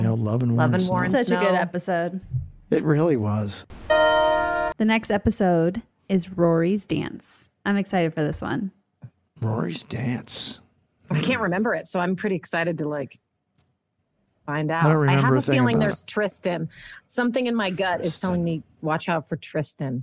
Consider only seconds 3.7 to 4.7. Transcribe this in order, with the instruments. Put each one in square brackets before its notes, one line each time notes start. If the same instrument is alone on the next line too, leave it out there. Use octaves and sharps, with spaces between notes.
[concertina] D#4 F4 A#4 [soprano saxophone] D#5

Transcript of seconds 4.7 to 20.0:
The next episode is Rory's dance. I'm excited for this one. Rory's dance. I can't remember it, so I'm pretty excited to like find out. I don't remember have a a thing feeling about there's Tristan. Something in my gut is telling me watch out for Tristan.